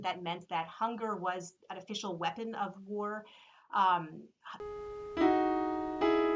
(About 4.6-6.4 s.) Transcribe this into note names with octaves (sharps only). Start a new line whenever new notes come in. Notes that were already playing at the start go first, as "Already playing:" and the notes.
Already playing: G#4
E4
D#4 F#4
E4 G#4